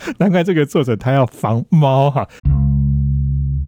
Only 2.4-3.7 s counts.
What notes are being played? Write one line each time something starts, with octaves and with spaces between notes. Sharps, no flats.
C#2